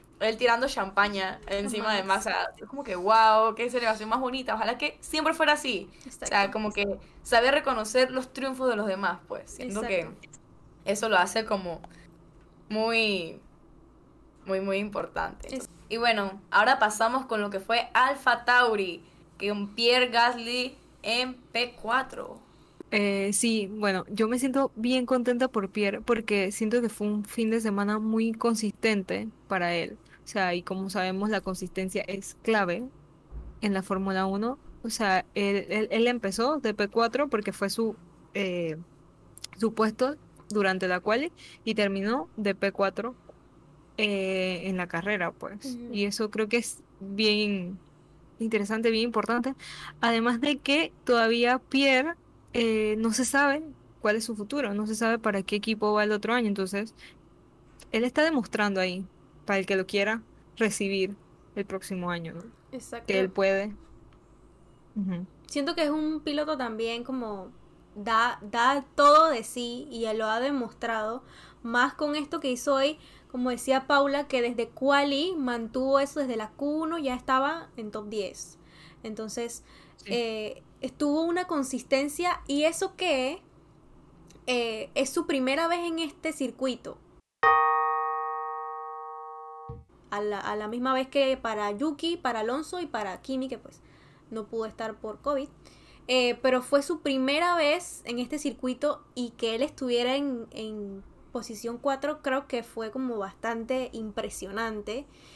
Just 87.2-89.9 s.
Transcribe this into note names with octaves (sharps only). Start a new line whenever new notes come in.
A#4 G5 A#5 C#6 D#6 A#6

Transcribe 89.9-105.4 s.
A la, a la misma vez que para Yuki, para Alonso y para Kimi, que pues no pudo estar por COVID. Eh, pero fue su primera vez en este circuito y que él estuviera en, en posición 4 creo que fue como bastante impresionante